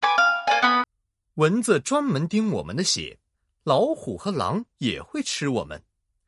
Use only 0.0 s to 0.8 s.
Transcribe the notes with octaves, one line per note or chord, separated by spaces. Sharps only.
B4 G#5 D6
F5
A#3 D5 G#5
B3 B5